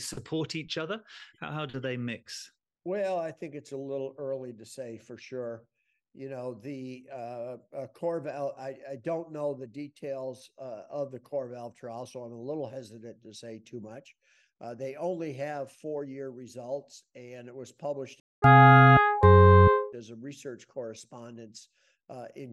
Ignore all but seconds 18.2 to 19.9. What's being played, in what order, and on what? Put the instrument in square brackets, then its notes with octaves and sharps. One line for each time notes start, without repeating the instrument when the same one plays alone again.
[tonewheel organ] C3 F5 [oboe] G#4 [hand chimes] G#5
[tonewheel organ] F#2 [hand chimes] G#4 [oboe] C5